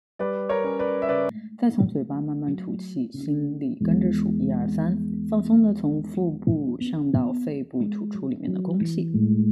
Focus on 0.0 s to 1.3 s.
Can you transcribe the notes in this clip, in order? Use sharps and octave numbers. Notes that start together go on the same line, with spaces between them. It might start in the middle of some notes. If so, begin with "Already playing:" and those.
G3 B4 D5
A#4 C#5
C#4
B4 D5
E5
C#3 B4 D5